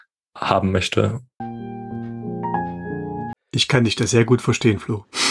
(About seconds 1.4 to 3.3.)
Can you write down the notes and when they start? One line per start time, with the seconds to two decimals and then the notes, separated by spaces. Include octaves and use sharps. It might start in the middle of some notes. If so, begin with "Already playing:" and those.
Already playing: A#2 G5
1.59 G3
1.90 A#2
2.22 F3 G#3
2.43 A#5
2.54 F2 G#5
2.85 D3 G#3
3.17 A#2